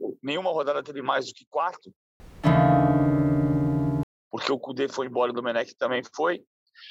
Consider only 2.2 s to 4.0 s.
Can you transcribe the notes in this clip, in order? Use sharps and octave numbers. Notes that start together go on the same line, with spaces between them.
D#2 C#3 E3 A3 C#4 D4